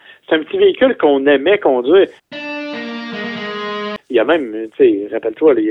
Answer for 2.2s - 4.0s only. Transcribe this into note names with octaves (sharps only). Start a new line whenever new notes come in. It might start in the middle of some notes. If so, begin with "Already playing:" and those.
D4
A#3
G#3
A#3
G#3